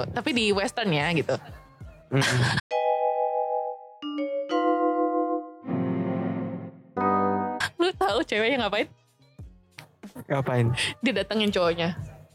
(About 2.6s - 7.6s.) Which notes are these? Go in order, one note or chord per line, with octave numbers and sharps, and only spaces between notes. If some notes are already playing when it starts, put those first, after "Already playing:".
B4 D#5 G5 G#5
D4
C#5
D#4 F4 B4 F5 C6
A2 C3 D#3 F3 F#3 C4
G2 B3 D#4